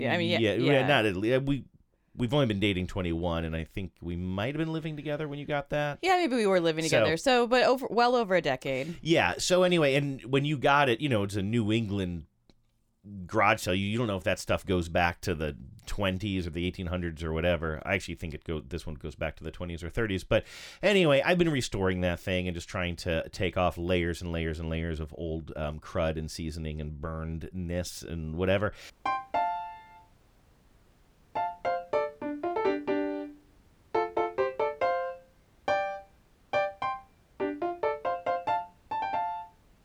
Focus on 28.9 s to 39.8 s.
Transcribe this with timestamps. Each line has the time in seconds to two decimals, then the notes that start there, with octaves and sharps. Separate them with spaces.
29.06 G5 C6
29.34 F5 A5
31.35 F5 A5
31.65 C5 F5
31.93 A4 D5
32.22 D4
32.43 F4
32.56 A4
32.65 D4 G4
32.87 D4 G4
33.94 F4 A4
34.17 F4 A4
34.38 G4 C5
34.59 A4 D5
34.81 C5 F5
35.68 D5 G5
36.53 D5 G5
36.82 G5 C6
37.40 D4 G4
37.62 F4
37.83 A4 D5
38.05 C5 F5
38.26 C5 F5
38.47 F5 A5
38.91 A5
39.02 G5
39.13 F5 A5